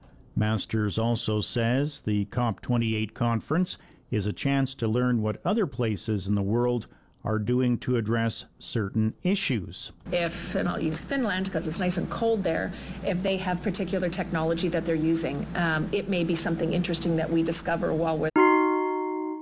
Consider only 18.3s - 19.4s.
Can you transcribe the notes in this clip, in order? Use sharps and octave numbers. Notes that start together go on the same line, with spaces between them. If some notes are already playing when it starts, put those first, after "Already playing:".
D#4 F#4 C6 C7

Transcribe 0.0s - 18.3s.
Masters also says the COP28 conference is a chance to learn what other places in the world are doing to address certain issues. If, and I'll use Finland because it's nice and cold there, if they have particular technology that they're using, um, it may be something interesting that we discover while we're